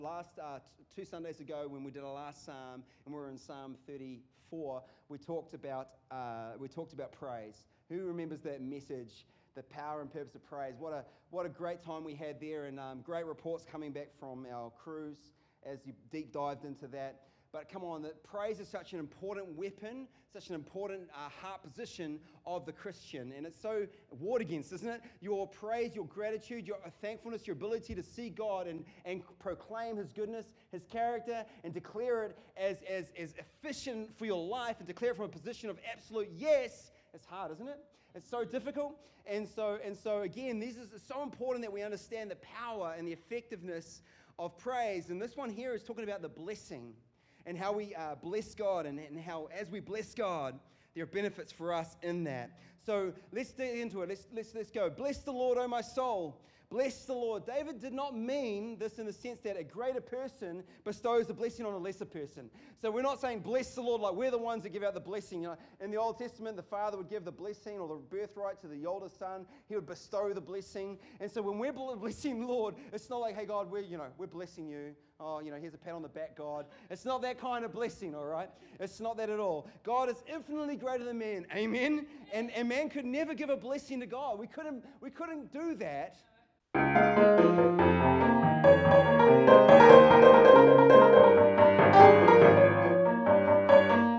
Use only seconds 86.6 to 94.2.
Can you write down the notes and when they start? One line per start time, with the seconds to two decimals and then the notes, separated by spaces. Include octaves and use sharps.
86.75 C#2
86.95 G#3 F5
87.16 G#3
87.38 F3
87.58 F3
87.79 F2
88.00 C3
88.21 A#3
88.43 D#3
88.64 F2 C#5
88.85 D#3
88.91 C#5
89.05 A#3
89.19 A#4
89.27 C3
89.47 G#3 C5
89.68 D#2 C#5
89.80 A#4
89.89 D#2 C5
90.10 D#2 A#4
90.22 C5
90.32 G#3 A#4
90.45 C5
90.53 C#3 A#4
90.67 C5
90.73 C#3 A#4
90.90 G#3 C5
91.01 A#4
91.13 G2 C5
91.24 A#4
91.37 G2
91.58 G2
91.79 G#1
91.93 G4
92.00 G2 G#4
92.22 F3
92.28 A#4
92.42 G#1
92.57 C#5
92.64 F3
92.84 F3
93.05 A#3
93.26 G2
93.47 G2
93.69 G2 C#5
93.89 A#3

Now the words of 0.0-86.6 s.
Last uh, t- two Sundays ago, when we did our last psalm, and we were in Psalm 34, we talked about, uh, we talked about praise. Who remembers that message? The power and purpose of praise. What a, what a great time we had there, and um, great reports coming back from our crews as you deep dived into that. But come on, that praise is such an important weapon, such an important uh, heart position of the Christian. And it's so warred against, isn't it? Your praise, your gratitude, your thankfulness, your ability to see God and, and proclaim His goodness, His character, and declare it as, as, as efficient for your life and declare it from a position of absolute yes. It's hard, isn't it? It's so difficult. And so, and so again, this is so important that we understand the power and the effectiveness of praise. And this one here is talking about the blessing and how we uh, bless God, and, and how as we bless God, there are benefits for us in that. So let's dig into it. Let's, let's, let's go. Bless the Lord, O my soul. Bless the Lord. David did not mean this in the sense that a greater person bestows a blessing on a lesser person. So we're not saying bless the Lord like we're the ones that give out the blessing. You know, in the Old Testament, the father would give the blessing or the birthright to the older son. He would bestow the blessing. And so when we're blessing the Lord, it's not like, hey God, we're you know we're blessing you. Oh, you know, here's a pat on the back, God. It's not that kind of blessing, all right? It's not that at all. God is infinitely greater than man. Amen. And and man could never give a blessing to God. We couldn't we couldn't do that.